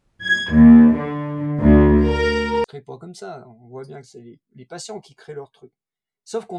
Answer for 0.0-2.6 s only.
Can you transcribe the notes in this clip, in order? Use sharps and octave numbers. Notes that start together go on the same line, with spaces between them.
G#6
D#2
D3
D2
A#4